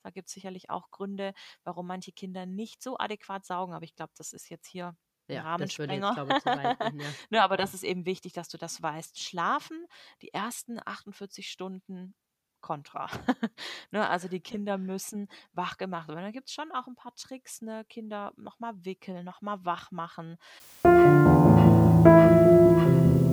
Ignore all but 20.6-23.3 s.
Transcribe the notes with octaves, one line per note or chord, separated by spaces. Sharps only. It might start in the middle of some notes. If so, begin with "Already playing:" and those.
F3 F4
D3
E2
A2
E3
E3
A2 E4
F3
F3
E3
C3
E2